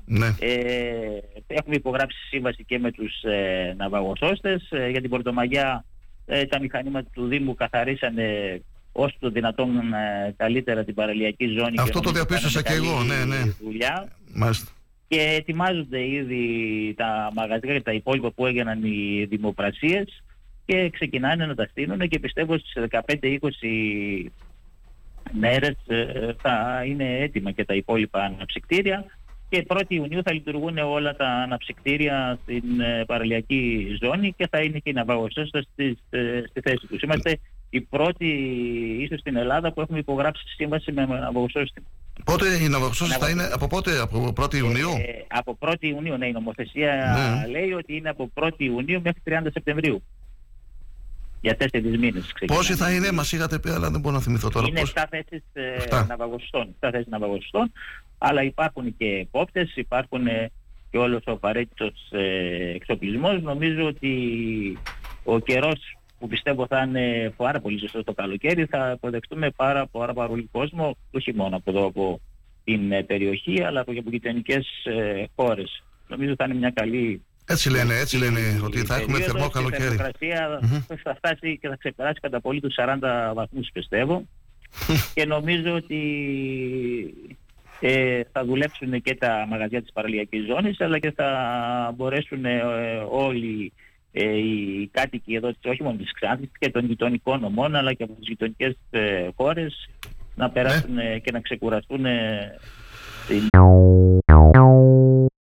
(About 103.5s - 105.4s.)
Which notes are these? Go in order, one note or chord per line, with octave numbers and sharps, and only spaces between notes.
F#2
D#2
C3